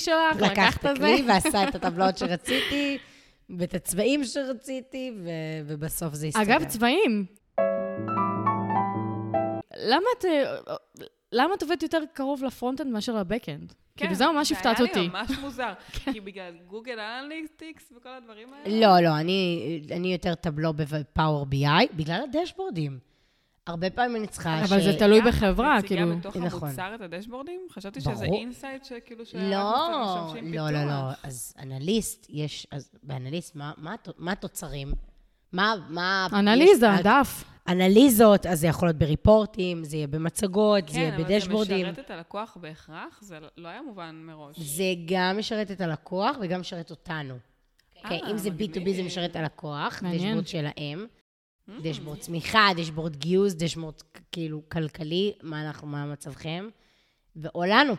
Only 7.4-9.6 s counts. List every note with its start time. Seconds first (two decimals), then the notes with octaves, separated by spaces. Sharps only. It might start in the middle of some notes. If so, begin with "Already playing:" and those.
7.58 G3 C#5 E5
7.78 G3
7.97 A2
8.08 E6
8.16 G3 B5 D6
8.36 A2
8.46 A5 C#6
8.56 G3
8.70 A5
8.75 G3 G5 B5
8.94 A2
9.14 A2
9.34 A2 E5 G5